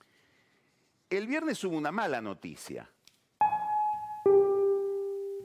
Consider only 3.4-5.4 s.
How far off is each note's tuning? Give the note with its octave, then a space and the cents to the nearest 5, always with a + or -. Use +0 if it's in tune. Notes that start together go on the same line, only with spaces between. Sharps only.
G#5 +30
G4 +20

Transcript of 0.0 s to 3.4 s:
El viernes hubo una mala noticia